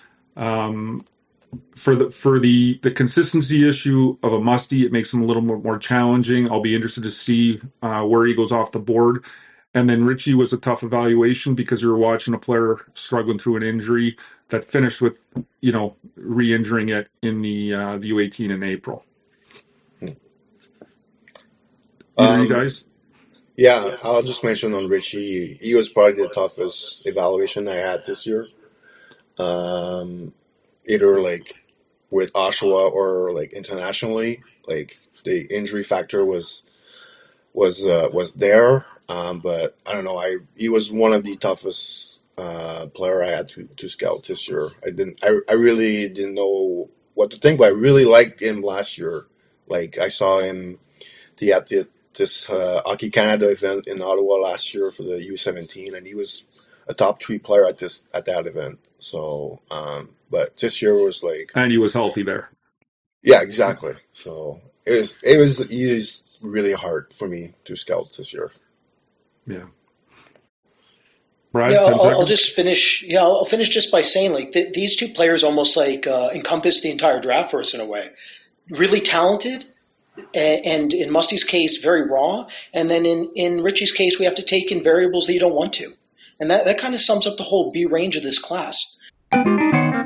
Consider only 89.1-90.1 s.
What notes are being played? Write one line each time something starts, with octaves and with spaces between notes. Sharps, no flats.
B3 B4 G5
G#3 F4 G4
D4 D#4
D#3 B3 C5 C#5 F#5
A#3 C4